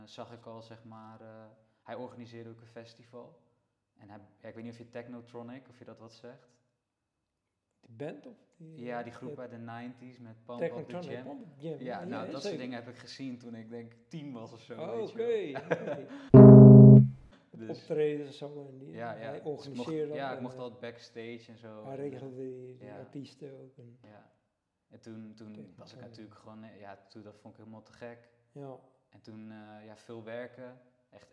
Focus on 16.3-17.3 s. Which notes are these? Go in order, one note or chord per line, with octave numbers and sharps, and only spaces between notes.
C3 G#3